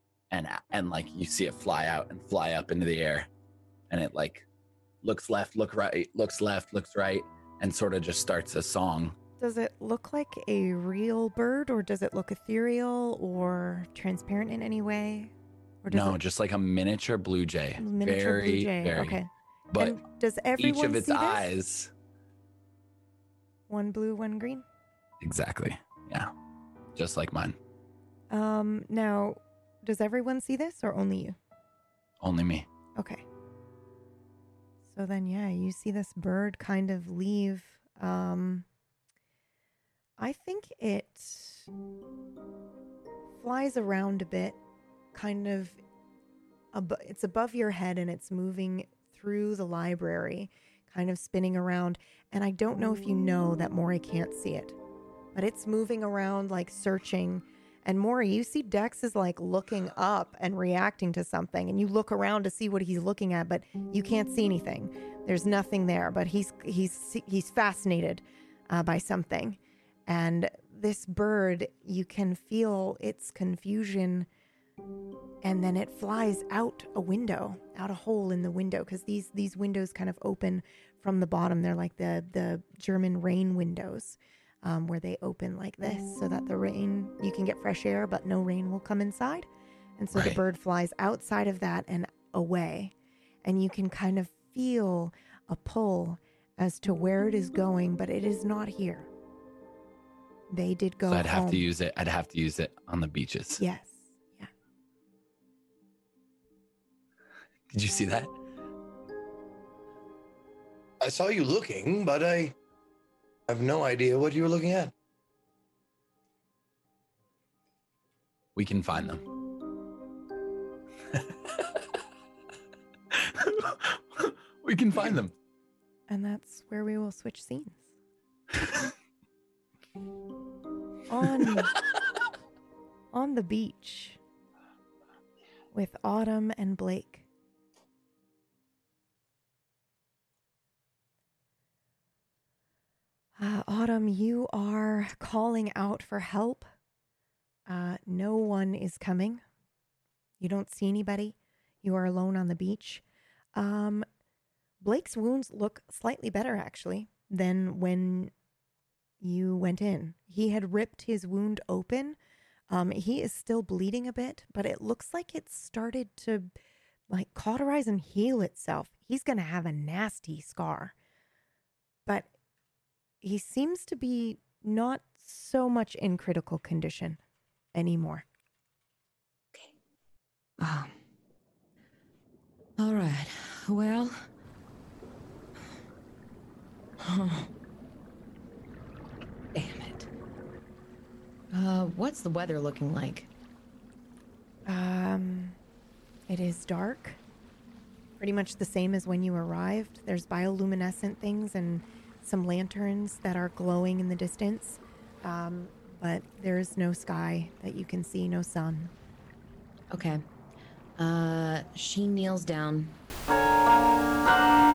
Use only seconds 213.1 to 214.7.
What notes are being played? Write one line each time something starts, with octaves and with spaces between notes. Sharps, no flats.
D3 A#4 C#5 G#5
A#3
D4 A#4 C5 F#5